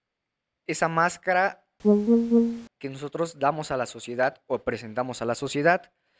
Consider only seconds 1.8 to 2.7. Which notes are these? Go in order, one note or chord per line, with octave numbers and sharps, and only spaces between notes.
G#3
A#3
A#3